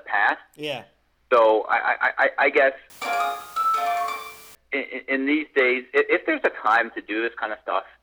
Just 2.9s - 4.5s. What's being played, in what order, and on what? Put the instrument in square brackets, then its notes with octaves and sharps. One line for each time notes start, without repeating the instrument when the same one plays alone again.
[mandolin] B3 D4 F4 G#4 D6
D6
D#6
E6
A3 D4 F4 D#6
D6
C#6
D6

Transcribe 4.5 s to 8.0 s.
in, in these days, if, if there's a time to do this kind of stuff,